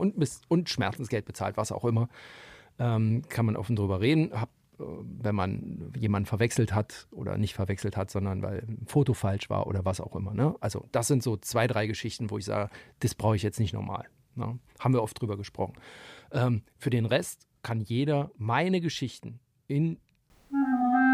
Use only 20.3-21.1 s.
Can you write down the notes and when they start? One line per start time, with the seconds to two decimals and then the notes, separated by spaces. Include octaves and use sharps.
20.52 C#4
20.63 C4
20.72 B3
20.82 B3
20.93 C4